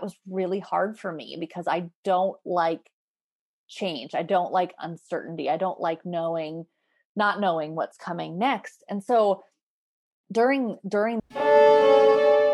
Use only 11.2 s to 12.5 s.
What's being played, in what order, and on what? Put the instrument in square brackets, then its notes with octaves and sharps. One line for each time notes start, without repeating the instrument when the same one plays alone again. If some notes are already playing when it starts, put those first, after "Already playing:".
[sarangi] D4 [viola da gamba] A4
[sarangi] C#4
D5